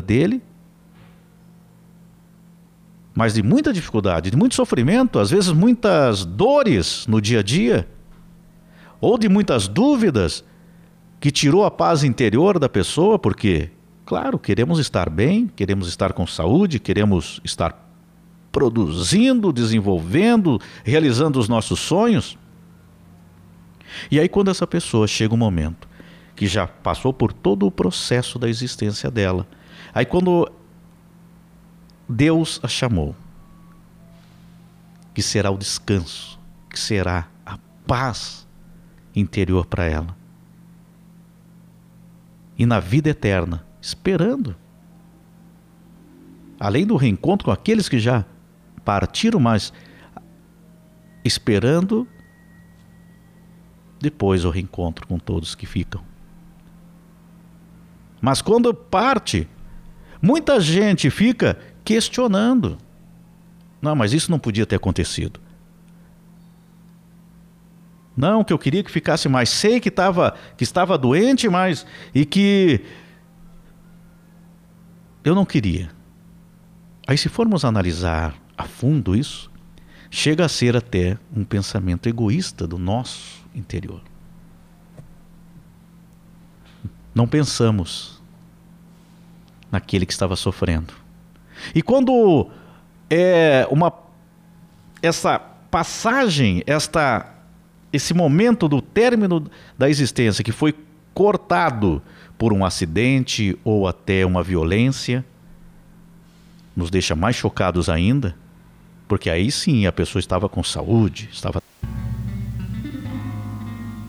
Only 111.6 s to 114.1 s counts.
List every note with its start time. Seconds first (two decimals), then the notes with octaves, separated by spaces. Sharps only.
111.82 B1 A2 F3
111.98 F#3
112.14 F#3
112.28 G3
112.59 F#3
112.74 A3
112.84 D4
112.94 C4
113.04 G#2 B3
113.09 A1
113.14 C4
113.60 A3
113.66 A#3